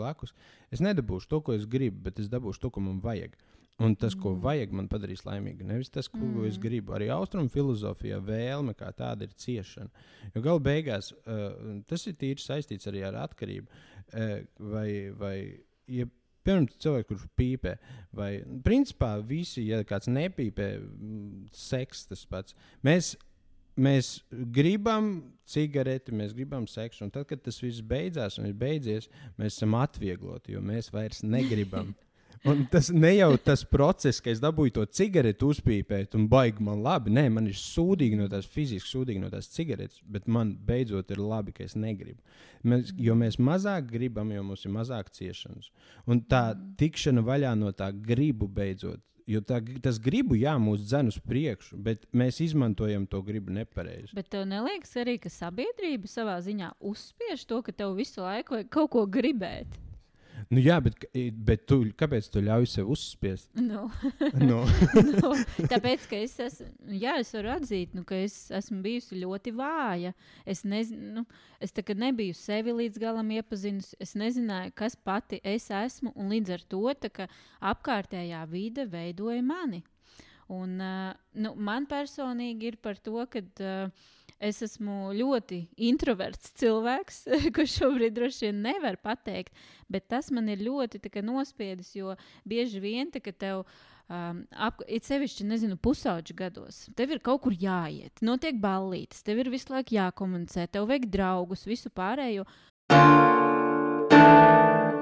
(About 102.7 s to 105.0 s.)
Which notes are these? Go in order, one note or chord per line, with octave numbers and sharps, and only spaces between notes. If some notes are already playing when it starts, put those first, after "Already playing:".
D3 A#3 C#4 F4
D#3 E3 A3 D4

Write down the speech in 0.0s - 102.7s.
blakus. Es nedabūšu to, ko es gribu, bet es dabūšu to, ko man vajag. Un tas, ko vajag, man padarīs laimīgu. Nevis tas, ko mm. es gribu. Arī austrumu filozofijā vēlme kā tāda ir ciešana. Jo galu beigās uh, tas ir tīri saistīts arī ar atkarību. Uh, vai, vai, ja, piemēram, cilvēks, kurš pīpē, vai principā visi, ja kāds nepīpē, seks tas pats. Mēs, mēs gribam cigareti, mēs gribam seksu, un tad, kad tas viss beidzās un ir beidzies, mēs esam atviegloti, jo mēs vairs negribam. Un tas ne jau tas process, ka es dabūju to cigareti uzpīpēt, un baigi man labi. Nē, man ir sūdīgi no tās fiziski, sūdīgi no tās cigaretes, bet man beidzot ir labi, ka es negribu. Mēs, jo mēs mazāk gribam, jo mums ir mazāk ciešanas. Un tā tikšana vaļā no tā gribu beidzot. Jo tā, tas gribu, jā, mūs dzen uz priekšu, bet mēs izmantojam to gribu nepareizi. Bet tev neliekas arī, ka sabiedrība savā ziņā uzspiež to, ka tev visu laiku vajag kaut ko gribēt? Nu, jā, bet, bet tu, kāpēc tu ļauj sev uzspiest? Nu. no. nu, tāpēc, ka es esmu, jā, es varu atzīt, nu, ka es esmu bijusi ļoti vāja. Es, nezinu, nu, es nebiju sevi līdz galam iepazinusi. Es nezināju, kas pati es esmu, un līdz ar to apkārtējā vide veidoja mani. Un, uh, nu, man personīgi ir par to, ka uh, Es esmu ļoti introverts cilvēks, kurš šobrīd droši vien nevar pateikt, bet tas man ir ļoti kā, nospiedis, jo bieži vien, kad tev um, ap, ir sevišķi, nezinu, pusauģu gados, tev ir kaut kur jāiet, notiek ballītes, tev ir visu laiku jākomunicē, tev vajag draugus, visu pārējo.